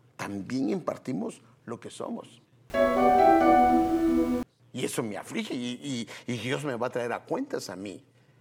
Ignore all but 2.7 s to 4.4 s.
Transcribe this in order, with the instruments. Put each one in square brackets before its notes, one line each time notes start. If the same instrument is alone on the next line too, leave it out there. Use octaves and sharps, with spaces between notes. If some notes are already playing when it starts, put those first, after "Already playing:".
[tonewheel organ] B3 [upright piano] C#5 E5
[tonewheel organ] G4 [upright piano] D5 F#5
[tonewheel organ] E4 [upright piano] E5 G5
[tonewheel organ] B3 [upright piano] D5 F#5
[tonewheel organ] E4
E4
B3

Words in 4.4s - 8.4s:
Y eso me aflige y, y Dios me va a traer a cuentas a mí,